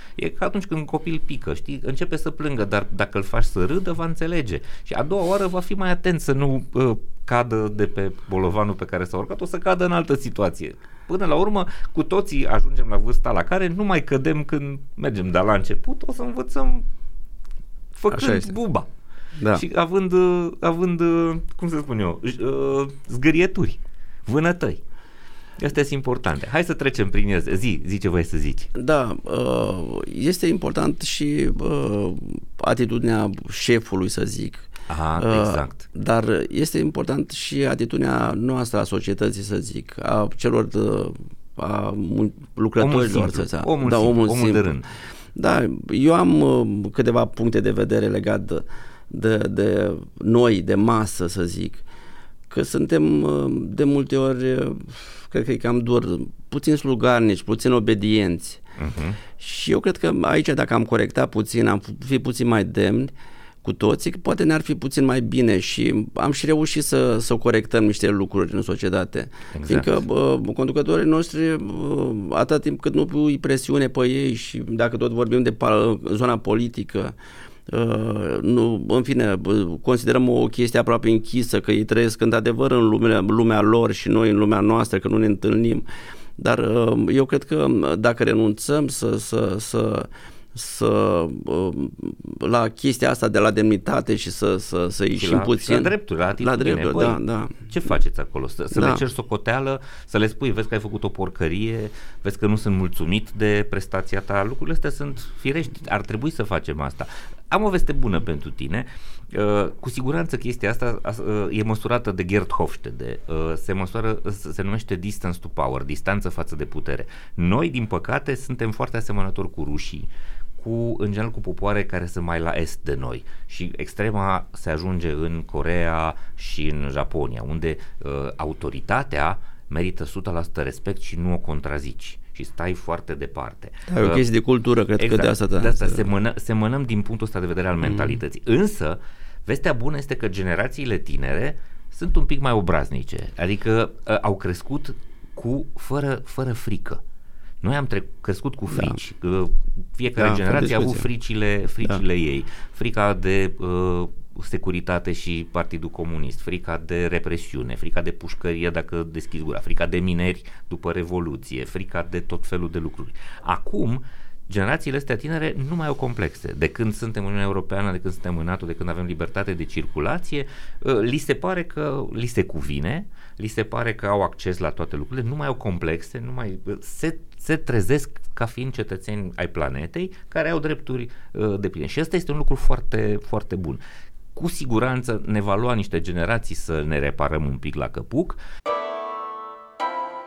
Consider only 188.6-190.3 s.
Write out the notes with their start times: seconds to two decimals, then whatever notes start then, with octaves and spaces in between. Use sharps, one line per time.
188.66 A3 B3 E4 D5
189.80 F3 C4 E4 B5